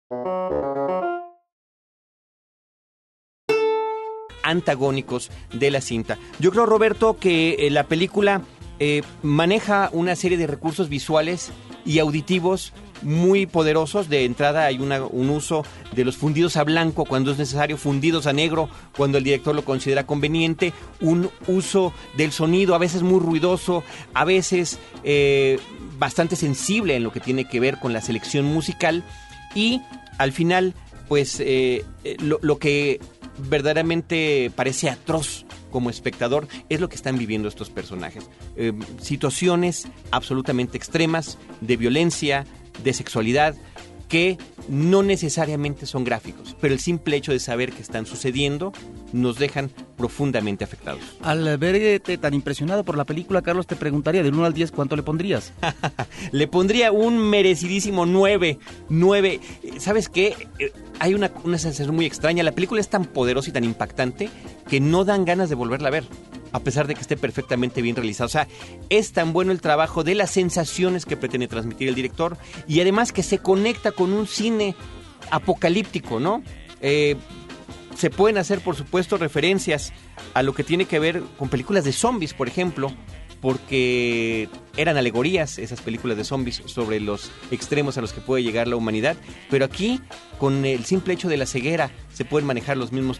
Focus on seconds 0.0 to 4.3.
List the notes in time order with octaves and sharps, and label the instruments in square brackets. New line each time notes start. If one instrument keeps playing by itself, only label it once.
[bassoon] B2
F#3
D2
C#3
C#3
F#3
F4
[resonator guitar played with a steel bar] A4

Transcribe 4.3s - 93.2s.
antagónicos de la cinta. Yo creo, Roberto, que eh, la película eh, maneja una serie de recursos visuales y auditivos muy poderosos. De entrada hay un uso de los fundidos a blanco cuando es necesario, fundidos a negro cuando el director lo considera conveniente, un uso del sonido a veces muy ruidoso, a veces eh, bastante sensible en lo que tiene que ver con la selección musical y al final pues eh, eh, lo que verdaderamente parece atroz como espectador es lo que están viviendo estos personajes. Situaciones absolutamente extremas de violencia, de sexualidad, que no necesariamente son gráficos, pero el simple hecho de saber que están sucediendo nos dejan profundamente afectados. Al verte tan impresionado por la película, Carlos, te preguntaría, del 1 al 10, ¿cuánto le pondrías? le pondría un merecidísimo 9. 9. ¿Sabes qué? Eh, hay una, una sensación muy extraña. La película es tan poderosa y tan impactante que no dan ganas de volverla a ver a pesar de que esté perfectamente bien realizado. O sea, es tan bueno el trabajo de las sensaciones que pretende transmitir el director y además que se conecta con un cine apocalíptico, ¿no? Eh, se pueden hacer, por supuesto, referencias a lo que tiene que ver con películas de zombies, por ejemplo, porque eran alegorías esas películas de zombies sobre los extremos a los que puede llegar la humanidad, pero aquí con el simple hecho de la ceguera se pueden manejar los mismos